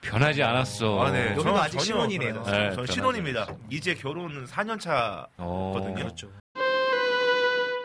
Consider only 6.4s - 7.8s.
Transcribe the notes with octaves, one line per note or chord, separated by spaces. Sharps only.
C5
B4